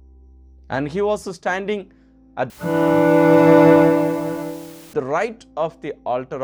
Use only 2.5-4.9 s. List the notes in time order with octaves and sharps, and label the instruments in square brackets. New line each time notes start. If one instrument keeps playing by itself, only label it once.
[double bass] E3 D4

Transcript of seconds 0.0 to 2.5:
And he was standing at